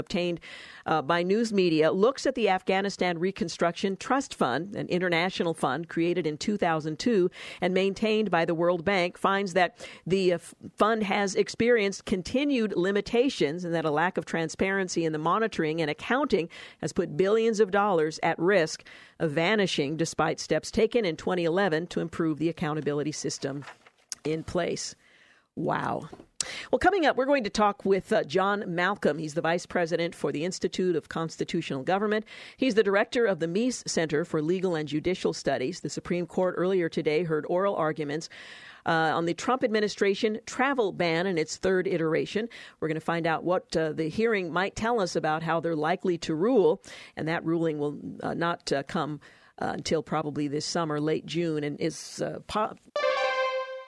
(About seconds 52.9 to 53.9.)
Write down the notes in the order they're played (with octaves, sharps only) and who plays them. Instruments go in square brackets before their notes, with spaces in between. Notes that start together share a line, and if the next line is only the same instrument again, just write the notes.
[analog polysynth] D5
C5
C#5
G5
C5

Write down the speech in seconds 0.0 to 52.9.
obtained uh, by news media, looks at the Afghanistan Reconstruction Trust Fund, an international fund created in 2002 and maintained by the World Bank, finds that the uh, fund has experienced continued limitations and that a lack of transparency in the monitoring and accounting has put billions of dollars at risk of vanishing despite steps taken in 2011 to improve the accountability system in place. Wow. Well, coming up, we're going to talk with uh, John Malcolm. He's the vice president for the Institute of Constitutional Government. He's the director of the Meese Center for Legal and Judicial Studies. The Supreme Court earlier today heard oral arguments uh, on the Trump administration travel ban in its third iteration. We're going to find out what uh, the hearing might tell us about how they're likely to rule, and that ruling will uh, not uh, come. Uh, until probably this summer, late June, and is uh, po-